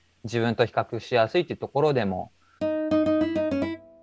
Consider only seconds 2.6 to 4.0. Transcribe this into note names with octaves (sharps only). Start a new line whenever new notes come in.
D#4
D#4
D#4
E4
D#4
C#4
E4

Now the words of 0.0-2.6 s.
自分と比較しやすいっていうところでも、